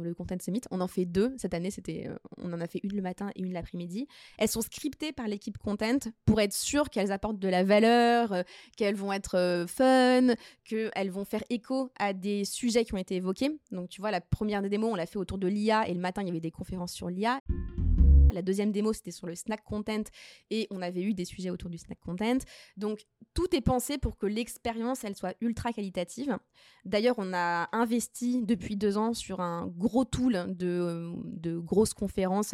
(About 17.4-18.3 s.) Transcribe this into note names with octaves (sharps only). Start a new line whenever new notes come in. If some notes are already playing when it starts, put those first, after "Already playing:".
F4
E1
C#2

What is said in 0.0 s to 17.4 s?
le Content Summit, on en fait deux. Cette année, c'était, euh, on en a fait une le matin et une l'après-midi. Elles sont scriptées par l'équipe Content pour être sûr qu'elles apportent de la valeur, euh, qu'elles vont être euh, fun, qu'elles vont faire écho à des sujets qui ont été évoqués. Donc, tu vois, la première des démos, on l'a fait autour de l'IA et le matin, il y avait des conférences sur l'IA.